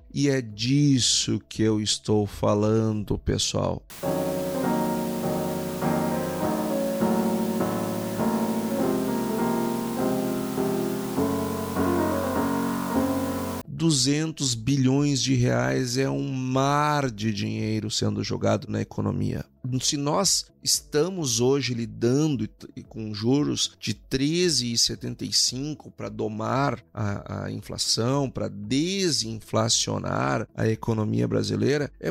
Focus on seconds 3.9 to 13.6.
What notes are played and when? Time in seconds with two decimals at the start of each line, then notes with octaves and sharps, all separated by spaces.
4.03 F2 D#3 F#3 C#4
4.54 C4
4.63 F2 D#3 F#3 A#3
5.23 F2 D#3 F#3
5.81 F2 D#3 F#3 A#3
6.12 C4
6.40 A1 A2 F#3 D#4
6.70 C#4
7.00 A1 A2 F#3 A#3
7.60 A1 A2 F#3
8.19 A1 A2 F#3 A#3
8.70 C#4
8.78 C#2 C3 F3 C4
9.08 A#3
9.29 A3
9.38 C#2 C3 F3 A#3
9.97 C#2 C3 F3 C4
10.57 C#2 C3 F3
11.16 F#1 F#2 C#3 A3
11.76 F#1 F#2 C#3
11.85 F4
11.98 D#4
12.11 C#4
12.23 C4
12.35 F#1 F#2 C#3 A#3
12.90 A#3
12.94 F#1 F#2 C#3 C4